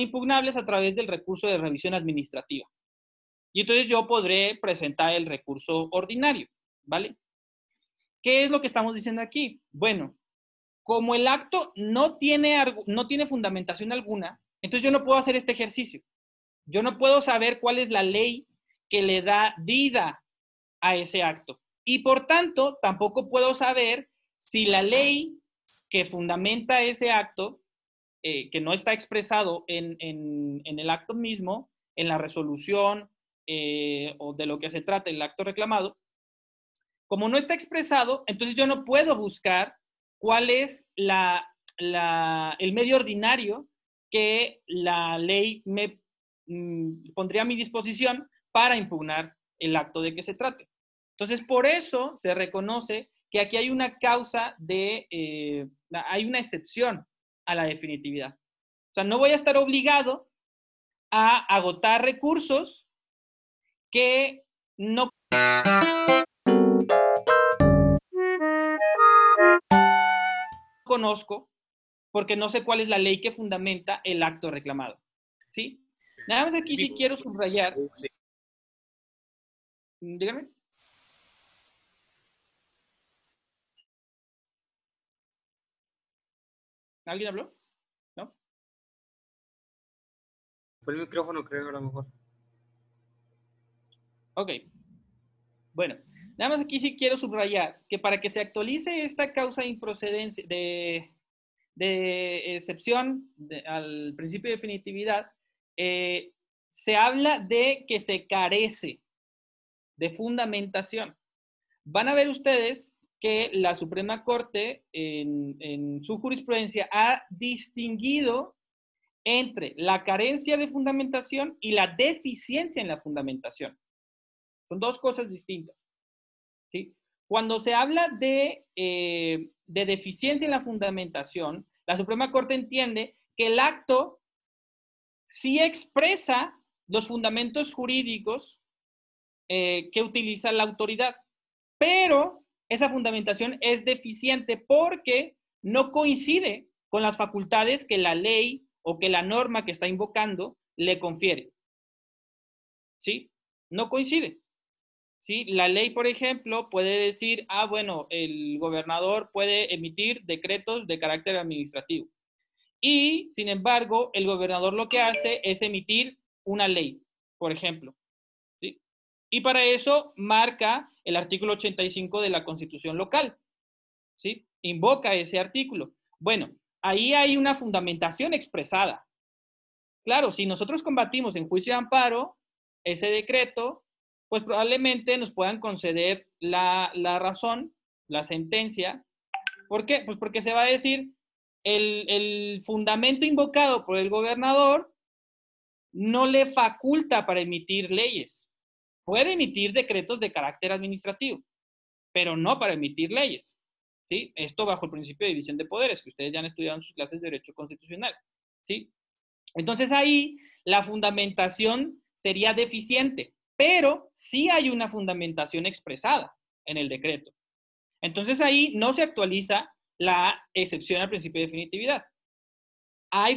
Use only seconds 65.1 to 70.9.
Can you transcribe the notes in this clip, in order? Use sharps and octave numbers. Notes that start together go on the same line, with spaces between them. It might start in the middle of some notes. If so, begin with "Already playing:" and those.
B2
G3
E4
C4
G3 B3 C4 F#4 A4 A#4
G#4 C5 D5 E5 F5 G#5
A#4 B4 D#5 C6 E6 G6
G1 F2 D3 G3 C#4 D5
F#4
D#4
D#5 G#5
G#4 A#4 D#6
F4 G#4 D#5
G3 F#5 A5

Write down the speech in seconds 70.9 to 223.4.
conozco porque no sé cuál es la ley que fundamenta el acto reclamado. ¿Sí? Nada más aquí sí quiero subrayar. Dígame. ¿Alguien habló? ¿No? Fue el micrófono, creo, a lo mejor. Ok. Bueno, nada más aquí sí quiero subrayar que para que se actualice esta causa de improcedencia, de, de excepción al principio de definitividad, eh, se habla de que se carece de fundamentación. Van a ver ustedes que la Suprema Corte en, su jurisprudencia ha distinguido entre la carencia de fundamentación y la deficiencia en la fundamentación. Son dos cosas distintas. ¿sí? Cuando se habla de, eh, de deficiencia en la fundamentación, la Suprema Corte entiende que el acto sí expresa los fundamentos jurídicos eh, que utiliza la autoridad, pero esa fundamentación es deficiente porque no coincide con las facultades que la ley o que la norma que está invocando le confiere. ¿Sí? No coincide. ¿Sí? La ley, por ejemplo, puede decir, ah, bueno, el gobernador puede emitir decretos de carácter administrativo. Y, sin embargo, el gobernador lo que hace es emitir una ley, por ejemplo. ¿sí? Y para eso marca el artículo 85 de la Constitución local. ¿Sí? Invoca ese artículo. Bueno, ahí hay una fundamentación expresada. Claro, si nosotros combatimos en juicio de amparo ese decreto, pues probablemente nos puedan conceder la, razón, la sentencia. ¿Por qué? Pues porque se va a decir, el, el fundamento invocado por el gobernador no le faculta para emitir leyes puede emitir decretos de carácter administrativo, pero no para emitir leyes. ¿sí? Esto bajo el principio de división de poderes, que ustedes ya han estudiado en sus clases de Derecho Constitucional. ¿sí? Entonces ahí la fundamentación sería deficiente, pero sí hay una fundamentación expresada en el decreto. Entonces ahí no se actualiza la excepción al principio de definitividad. ¿Hay